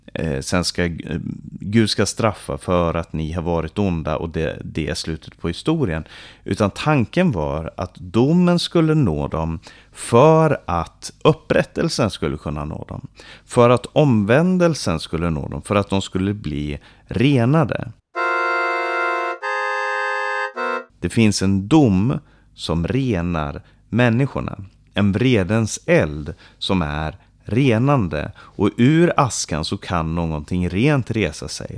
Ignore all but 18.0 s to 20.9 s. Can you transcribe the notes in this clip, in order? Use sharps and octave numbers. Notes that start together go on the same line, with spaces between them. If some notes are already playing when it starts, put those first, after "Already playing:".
F4 F#4 A#4 C5 E5 F5
G#4 C5 A5 A#5 G6
B3 F#4 A#4 C5 E5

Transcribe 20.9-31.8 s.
Det finns en dom som renar människorna. En vredens eld som är renande och ur askan så kan någonting rent resa sig.